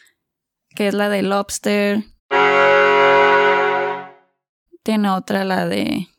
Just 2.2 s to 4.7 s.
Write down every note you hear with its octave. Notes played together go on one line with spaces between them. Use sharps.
C#3 F#3